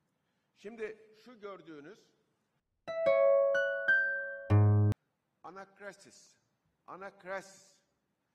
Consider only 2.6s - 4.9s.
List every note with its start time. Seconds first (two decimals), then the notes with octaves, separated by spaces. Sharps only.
2.88 E5
3.06 C#5
3.54 F#6
3.88 G6
4.50 G#2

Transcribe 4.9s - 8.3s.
Anakrasis, Anakrasis